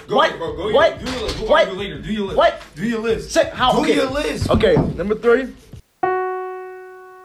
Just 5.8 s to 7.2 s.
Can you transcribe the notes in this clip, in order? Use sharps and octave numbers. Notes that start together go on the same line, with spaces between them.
F#4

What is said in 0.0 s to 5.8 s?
What? What? Do your list. We'll What? later. Do your list. What? Do your list. Say how? Do Okay. your list. Okay, number three,